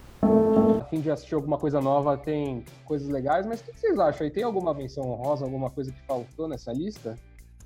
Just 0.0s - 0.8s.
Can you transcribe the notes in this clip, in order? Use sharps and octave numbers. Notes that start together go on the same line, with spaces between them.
A3
A3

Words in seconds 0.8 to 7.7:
a fim de assistir alguma coisa nova tem coisas legais, mas o que vocês acham aí? Tem alguma menção honrosa, alguma coisa que faltou nessa lista?